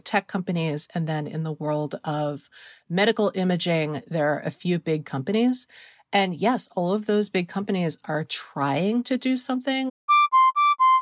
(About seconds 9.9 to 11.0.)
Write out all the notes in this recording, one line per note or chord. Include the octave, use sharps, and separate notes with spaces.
D6
C6
D6
C6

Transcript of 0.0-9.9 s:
tech companies. And then in the world of medical imaging, there are a few big companies. And yes, all of those big companies are trying to do something